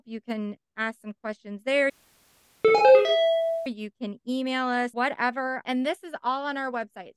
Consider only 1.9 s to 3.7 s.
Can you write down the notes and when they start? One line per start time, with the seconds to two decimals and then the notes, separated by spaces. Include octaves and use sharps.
2.65 A4
2.75 G#5
2.85 C5
2.95 G#4
3.05 E5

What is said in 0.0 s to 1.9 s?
You can ask some questions there.